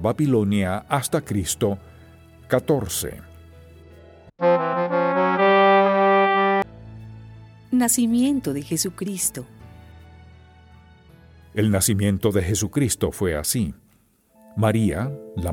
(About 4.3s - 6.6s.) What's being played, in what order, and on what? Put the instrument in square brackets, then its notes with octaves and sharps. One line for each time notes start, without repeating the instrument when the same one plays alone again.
[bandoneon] F3 [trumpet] C4
[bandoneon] E3
F3
[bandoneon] F3 [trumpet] C#4
[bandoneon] F#3
[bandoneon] G3 [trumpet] G4
[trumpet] G4
[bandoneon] G3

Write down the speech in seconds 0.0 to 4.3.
Babilonia hasta Cristo, catorce.